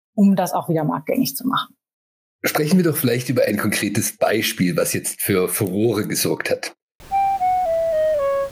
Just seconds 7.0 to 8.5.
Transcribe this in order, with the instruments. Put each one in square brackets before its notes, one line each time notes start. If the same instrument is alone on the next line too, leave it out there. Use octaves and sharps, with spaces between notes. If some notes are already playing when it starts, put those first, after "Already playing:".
[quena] G5
F#5
E5
D#5
D5
C#5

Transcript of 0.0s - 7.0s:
um das auch wieder marktgängig zu machen. Sprechen wir doch vielleicht über ein konkretes Beispiel, was jetzt für Furore gesorgt hat.